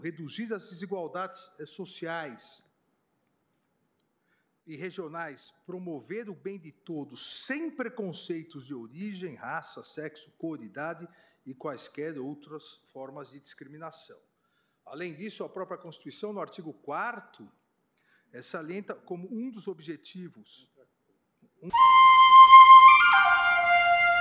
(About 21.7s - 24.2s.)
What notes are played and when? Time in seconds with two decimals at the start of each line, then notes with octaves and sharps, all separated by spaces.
21.73 A#5
21.78 C6
22.88 D6
23.00 F6
23.13 G5
23.25 F5
23.62 F5